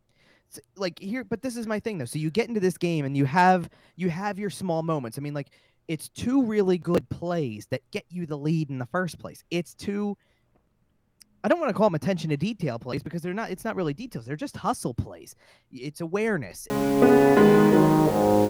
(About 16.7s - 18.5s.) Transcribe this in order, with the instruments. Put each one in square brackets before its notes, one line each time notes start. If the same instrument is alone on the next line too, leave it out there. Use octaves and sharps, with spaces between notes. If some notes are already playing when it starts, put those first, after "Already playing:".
Already playing: [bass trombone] C#3 [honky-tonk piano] G#3
[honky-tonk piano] B3
[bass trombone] D#3 [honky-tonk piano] G#3
[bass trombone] D#3 [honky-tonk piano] F#3
[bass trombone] G#2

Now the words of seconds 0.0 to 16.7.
like here, but this is my thing though. So you get into this game and you have you have your small moments. I mean, like it's two really good plays that get you the lead in the first place. It's two. I don't want to call them attention to detail plays because they're not. It's not really details. They're just hustle plays. It's awareness.